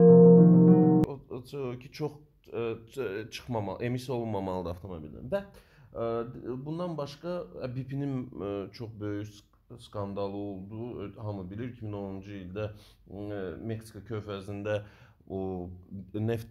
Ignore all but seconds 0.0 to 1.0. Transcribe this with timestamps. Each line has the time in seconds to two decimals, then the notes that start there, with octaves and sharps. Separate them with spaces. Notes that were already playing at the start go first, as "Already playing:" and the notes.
Already playing: F3 A#3
0.08 C3
0.23 C3
0.37 D#3
0.53 C3
0.67 F#3
0.82 C3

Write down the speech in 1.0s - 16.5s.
o o CO2 çox ç- çıxmamalı, emissiya olunmamalıdır avtomobildən. Və bundan başqa ə, BP-nin çox böyük sk- skandalı oldu. Hamı bilir 2010-cu ildə Meksika körfəzində o neft